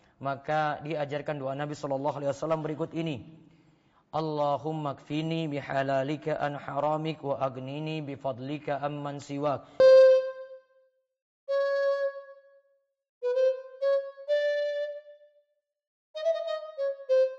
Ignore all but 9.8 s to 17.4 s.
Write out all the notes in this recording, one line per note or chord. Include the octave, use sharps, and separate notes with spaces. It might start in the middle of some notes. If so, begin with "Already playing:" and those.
Already playing: C5
C#5
B4
C5
C#5
D5
D#5
E5
D#5
D#5
C#5
C5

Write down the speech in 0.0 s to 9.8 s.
maka diajarkan doa Nabi Shallallahu Alaihi Wasallam berikut ini. Allahumma kfini bihalalika an haramik wa agnini bifadlika amman siwak.